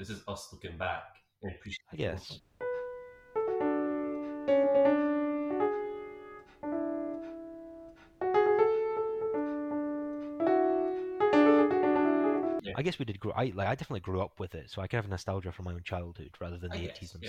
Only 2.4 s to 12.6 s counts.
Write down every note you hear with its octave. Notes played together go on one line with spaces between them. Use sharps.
B4
A4
F#4
D4
C#4
C#4
C#4
D4
F#4
G#4
D4
E4
F#4
G#4
G#4
A4
A4
A4
D4
D4
E4
F#4
G#4
D4
A4
G#4
F#4
D4
D4
E4
G#4
F#4
E4